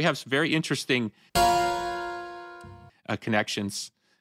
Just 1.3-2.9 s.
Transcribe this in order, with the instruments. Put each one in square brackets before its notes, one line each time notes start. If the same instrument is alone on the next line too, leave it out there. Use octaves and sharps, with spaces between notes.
[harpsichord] F4 A#4 B4 C#5 F5